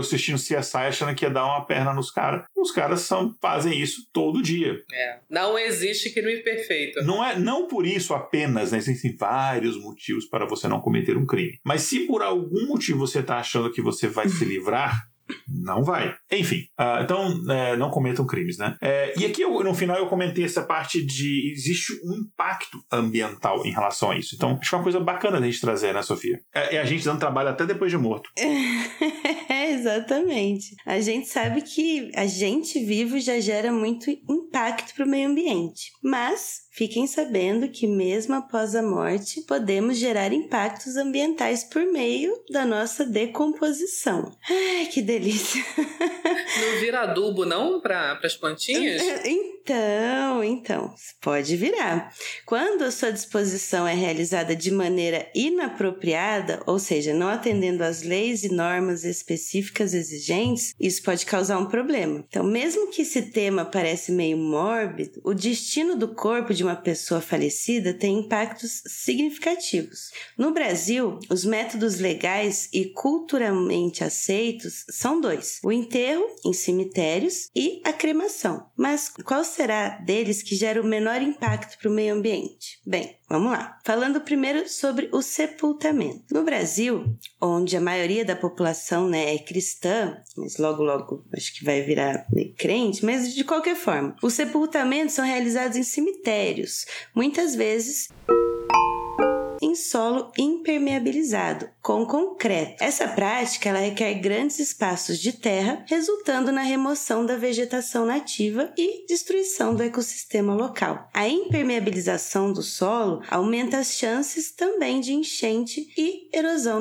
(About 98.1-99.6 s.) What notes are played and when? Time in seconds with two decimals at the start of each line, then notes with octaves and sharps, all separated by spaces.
98.29 F4 A#4
98.70 A#5
98.74 A5 C6
99.19 D4 A4 C5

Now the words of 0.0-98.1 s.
assistindo CSI achando que ia dar uma perna nos caras. Os caras são, fazem isso todo dia. É. Não existe crime perfeito. Não é não por isso apenas, né? Existem vários motivos para você não cometer um crime. Mas se por algum motivo você está achando que você vai se livrar, não vai. Enfim, uh, então é, não cometam crimes, né? É, e aqui eu, no final eu comentei essa parte de existe um impacto ambiental em relação a isso. Então acho que é uma coisa bacana a gente trazer, né, Sofia? É, é a gente dando trabalho até depois de morto. É, exatamente. A gente sabe que a gente vivo já gera muito impacto para o meio ambiente, mas Fiquem sabendo que, mesmo após a morte, podemos gerar impactos ambientais por meio da nossa decomposição. Ai, que delícia! Não vira adubo, não, para as plantinhas? Então, então, pode virar. Quando a sua disposição é realizada de maneira inapropriada, ou seja, não atendendo às leis e normas específicas exigentes, isso pode causar um problema. Então, mesmo que esse tema pareça meio mórbido, o destino do corpo de uma pessoa falecida tem impactos significativos. No Brasil, os métodos legais e culturalmente aceitos são dois: o enterro em cemitérios e a cremação. Mas qual será deles que gera o menor impacto para o meio ambiente? Bem, Vamos lá. Falando primeiro sobre o sepultamento. No Brasil, onde a maioria da população né, é cristã, mas logo logo acho que vai virar crente, mas de qualquer forma, os sepultamentos são realizados em cemitérios, muitas vezes